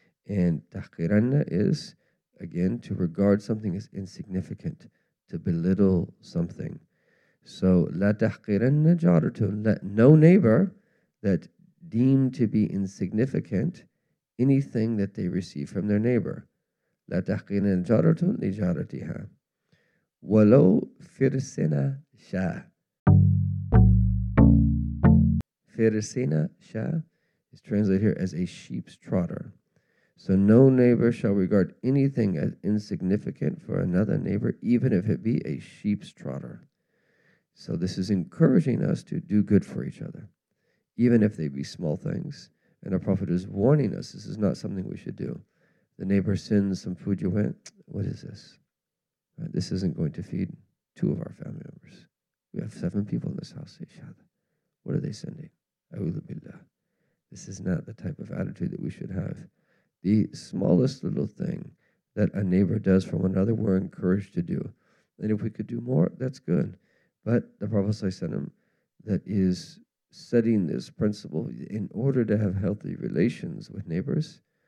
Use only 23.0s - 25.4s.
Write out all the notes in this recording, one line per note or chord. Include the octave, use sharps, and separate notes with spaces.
G2 D3 F#3
A#1 A2 F#3
D2 C3 E3 A3 C#4
E2 C#3 F3 A3